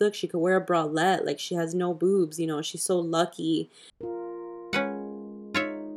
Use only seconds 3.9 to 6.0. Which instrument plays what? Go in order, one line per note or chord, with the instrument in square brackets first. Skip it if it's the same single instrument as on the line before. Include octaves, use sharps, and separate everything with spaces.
[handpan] F4 A#4
[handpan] G#3 [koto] C#4 B4 F#5
[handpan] D#4 [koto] F4 C#5 E5